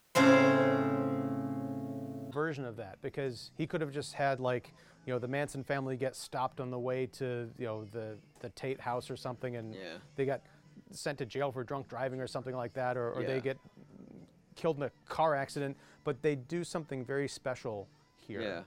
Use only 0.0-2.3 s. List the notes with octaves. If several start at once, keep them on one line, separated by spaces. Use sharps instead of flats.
A2 C#3 C4 C5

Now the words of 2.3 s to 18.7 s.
version of that because he could have just had like, you know, the Manson family get stopped on the way to, you know, the, the Tate house or something and Yeah. they got sent to jail for drunk driving or something like that, or, or they get killed in a car accident, but they do something very special here, Yeah.